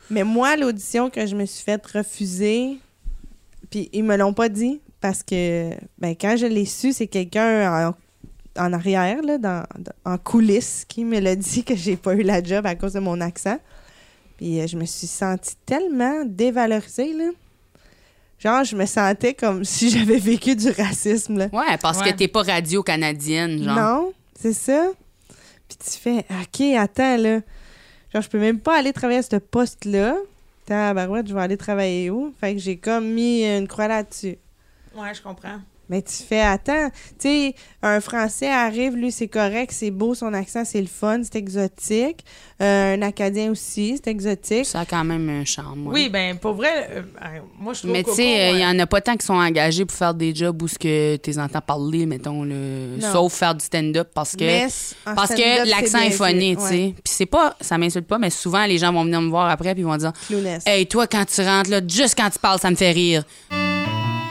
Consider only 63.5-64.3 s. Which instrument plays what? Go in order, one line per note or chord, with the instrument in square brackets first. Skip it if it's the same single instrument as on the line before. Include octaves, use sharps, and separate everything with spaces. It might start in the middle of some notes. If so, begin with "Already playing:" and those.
Already playing: [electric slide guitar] F#2 [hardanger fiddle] D4
[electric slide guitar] A2 [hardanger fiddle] E4
[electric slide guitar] A#2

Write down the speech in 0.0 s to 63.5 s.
Mais moi, l'audition que je me suis faite refuser, puis ils me l'ont pas dit parce que ben, quand je l'ai su, c'est quelqu'un en, en arrière, là, dans, dans- en coulisses, qui me l'a dit que j'ai pas eu la job à cause de mon accent. Puis euh, je me suis sentie tellement dévalorisée, là. Genre, je me sentais comme si j'avais vécu du racisme, là. Ouais, parce Ouais. que t'es pas radio-canadienne, genre. Non, c'est ça. Puis tu fais, OK, attends, là. Genre, je peux même pas aller travailler à ce poste-là. Tabarouette, je vais aller travailler où? Fait que j'ai comme mis une croix là-dessus. Ouais, je comprends. Mais tu fais, attends, tu sais, un Français arrive, lui, c'est correct, c'est beau, son accent, c'est le fun, c'est exotique. Euh, un Acadien aussi, c'est exotique. Ça a quand même un charme. ouais. Oui, ben pour vrai, euh, euh, moi je trouve Mais tu sais, il y euh, en a pas tant qui sont engagés pour faire des jobs où ce que tu entends parler, mettons, le... Non. sauf faire du stand-up parce que. Mais Parce que l'accent c'est est phoné, tu sais. Puis c'est pas, ça m'insulte pas, mais souvent les gens vont venir me voir après puis ils vont dire clowness. Hey, toi, quand tu rentres là, juste quand tu parles, ça me fait rire.